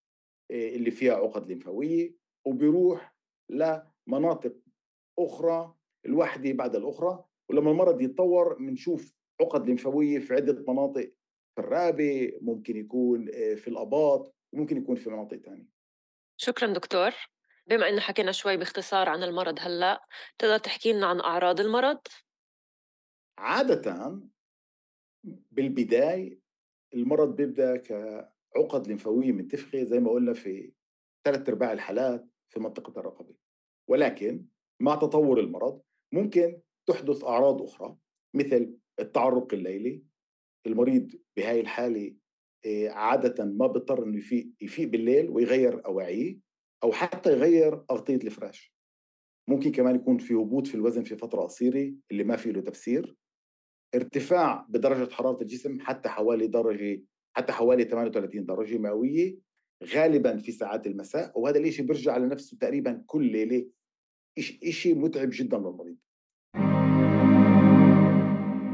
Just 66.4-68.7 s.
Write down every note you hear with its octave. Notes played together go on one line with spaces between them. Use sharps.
G#2 D#3 G3 C4 D#4